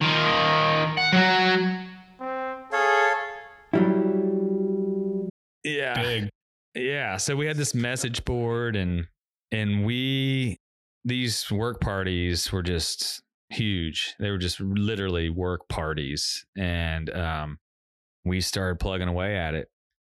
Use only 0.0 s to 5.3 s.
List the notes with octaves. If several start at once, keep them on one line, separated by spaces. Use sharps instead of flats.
D#3 F4
F#5
F#3 F#4
C4
G#4 A4 C#5 F5
F#3 G3 E4